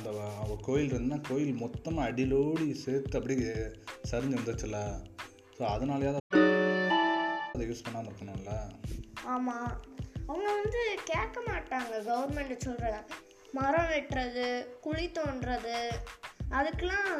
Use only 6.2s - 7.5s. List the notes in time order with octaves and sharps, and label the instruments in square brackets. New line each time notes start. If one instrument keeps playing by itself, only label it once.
[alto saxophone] F#3 [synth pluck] D#4 F#6 [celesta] G#4 C#5 [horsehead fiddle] D5
[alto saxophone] E4 [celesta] G#5 A5 F#7